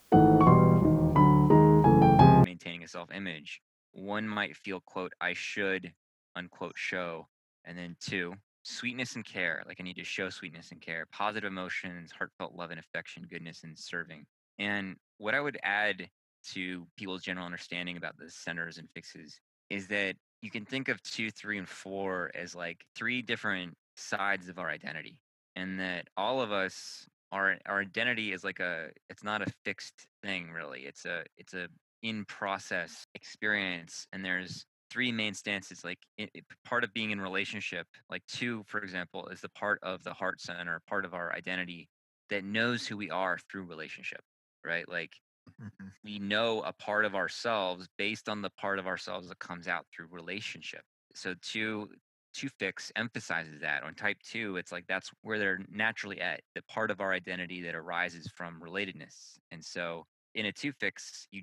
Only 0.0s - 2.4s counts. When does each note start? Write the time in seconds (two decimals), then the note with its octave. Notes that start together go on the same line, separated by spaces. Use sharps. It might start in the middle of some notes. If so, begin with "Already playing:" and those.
0.12 G#1 G#2 E3 A3 F#5
0.41 C#6
0.46 E1 E2 B2 G3 C6
0.81 E1 D#2 D#3
1.15 D2 D3 F#3 B5
1.50 D#2 D#3 G#3 A#5
1.84 F#1 E2 C#3 E3 A3 G#5
2.02 G5
2.19 C#2 C3 F3 G#3 G#5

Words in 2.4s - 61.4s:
maintaining a self-image. One might feel, quote, I should, unquote, show. And then two, sweetness and care. Like I need to show sweetness and care, positive emotions, heartfelt love and affection, goodness and serving. And what I would add to people's general understanding about the centers and fixes is that you can think of two, three, and four as like three different sides of our identity. And that all of us our our identity is like a it's not a fixed thing really it's a it's a in process experience and there's three main stances like it, it- part of being in relationship like two for example is the part of the heart center part of our identity that knows who we are through relationship right like Mhm. we know a part of ourselves based on the part of ourselves that comes out through relationship so two two fix emphasizes that on type two it's like that's where they're naturally at the part of our identity that arises from relatedness and so in a two fix you